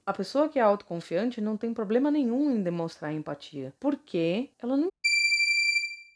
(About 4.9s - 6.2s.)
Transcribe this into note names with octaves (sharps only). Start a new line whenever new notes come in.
D7